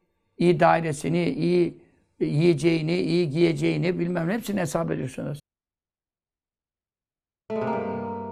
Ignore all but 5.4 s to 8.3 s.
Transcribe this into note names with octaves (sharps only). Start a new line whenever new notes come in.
A3
G#3
C3
A#3
G2